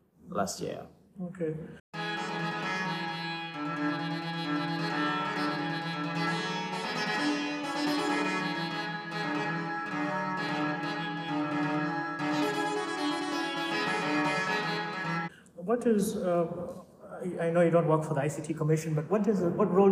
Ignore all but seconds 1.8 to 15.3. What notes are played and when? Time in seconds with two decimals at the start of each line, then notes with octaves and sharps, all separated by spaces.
1.94 E3 G#3
2.17 F#3 A3
2.28 E3 G#3
2.39 E3 G#3
2.51 G#3 B3
2.62 F#3 A3
2.85 E3
3.08 E3
3.54 D3
3.65 E3
3.76 D3
3.88 E3
3.99 E3
4.11 E3
4.22 E3
4.33 E3
4.44 D3
4.56 E3
4.68 E3
4.79 E3 G#3
4.90 D3 F#3
5.25 G#3
5.36 D3 F#3
5.47 E3
5.59 E3
5.70 E3
5.82 E3
5.93 D3
6.04 E3
6.15 E3 G#3
6.27 F#3 A3
6.72 F#3 A3
6.83 G#3 B3
6.95 G#3 B3
7.06 G#3 B3
7.14 E4
7.17 B3 D4
7.64 C#4 E4
7.75 B3 D4
7.87 D4 F#4
7.98 E4 G#4
8.09 F#3 A3
8.24 F#3 A3
8.40 E3
8.55 E3
8.71 E3 G#3
9.11 E3 G#3
9.23 D3 F#3
9.35 E3 G#3
9.46 E3
9.86 G#3
9.91 D3 F#3
10.37 E3 G#3
10.48 D3 F#3
10.60 E3
10.83 E3 G#3
10.94 E3
11.17 E3
11.28 D3
11.39 E3
11.51 D3 F#3
11.63 D3
11.74 E3
12.19 D3 F#3
12.31 B3 D4
12.42 E4 G#4
12.53 E4 G#4
12.65 G#4
12.76 F#4
12.87 E4
12.97 D4 F#4
13.11 E4
13.21 F#4
13.32 C#4 E4
13.56 C#4 E4
13.71 G#3 B3
13.86 F#3 A3
14.02 D3 F#3
14.24 F#3 A3
14.47 G#3 B3
14.63 E3 G#3
14.93 F#3
15.04 E3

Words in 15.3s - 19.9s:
What is, uh, I, I know you don't work for the ICT Commission, but what, is, what role